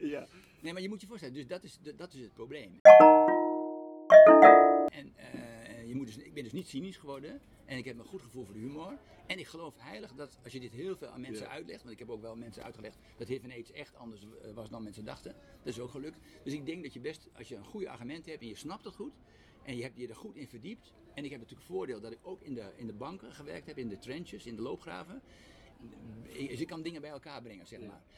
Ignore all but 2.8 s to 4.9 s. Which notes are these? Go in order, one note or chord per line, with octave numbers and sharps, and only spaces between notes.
D#5 F#5 A5 C#6
D#4 A#4 A#5
F4
D#5 E5 C#6
D4 E4 A4
F4 A4 A#4 D5 E5 F#5